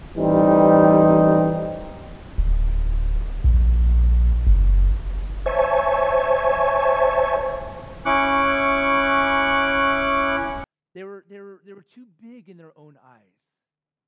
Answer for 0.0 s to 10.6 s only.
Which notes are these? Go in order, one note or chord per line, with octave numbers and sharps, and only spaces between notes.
A1 E3 G3 C4 D#4
D1
A#1
F#1
C5 C#5 E5 G#5 A5 C#6
C#4 E4 C#6 D6 F#6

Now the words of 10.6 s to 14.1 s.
They were, they were, they were too big in their own eyes.